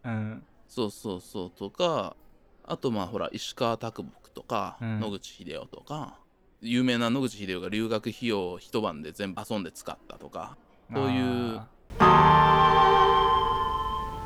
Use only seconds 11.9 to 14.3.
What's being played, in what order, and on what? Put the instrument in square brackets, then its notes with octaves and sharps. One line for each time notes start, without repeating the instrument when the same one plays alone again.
[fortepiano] D#2 F#3 D#6 [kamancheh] G4 A#4 [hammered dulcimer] A4 [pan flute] C6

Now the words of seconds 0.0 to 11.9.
うん。そうそうそうとかあとまあほら石川啄木とか、うん野口英世とか有名な野口英世が留学費用を一晩で全部遊んで使ったとかそういうあ